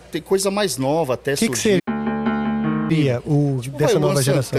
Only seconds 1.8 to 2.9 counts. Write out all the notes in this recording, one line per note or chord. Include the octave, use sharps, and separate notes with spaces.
D2
D2
D2
D2
D#3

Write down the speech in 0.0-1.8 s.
Tem coisa mais nova até O que, que surgindo.